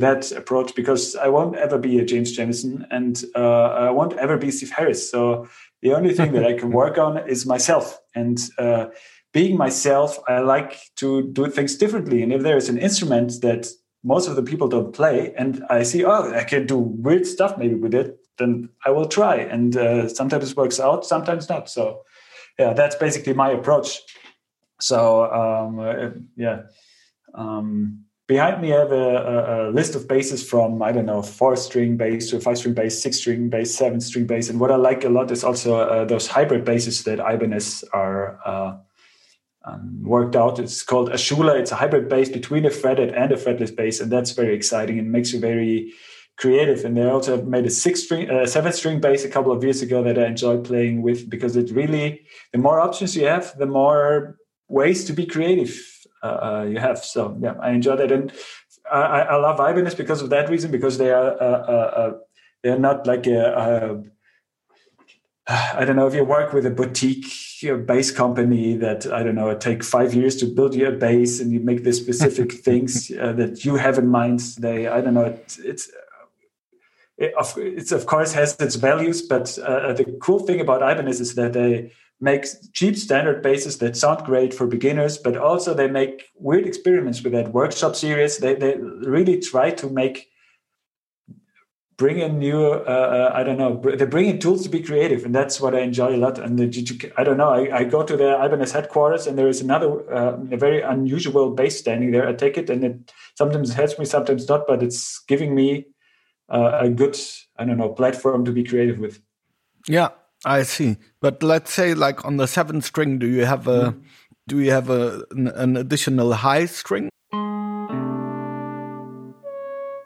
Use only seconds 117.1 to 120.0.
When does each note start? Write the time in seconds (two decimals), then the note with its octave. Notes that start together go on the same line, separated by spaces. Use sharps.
117.33 G#3 G#4 C6
117.89 C3 A3 D4
119.45 C#5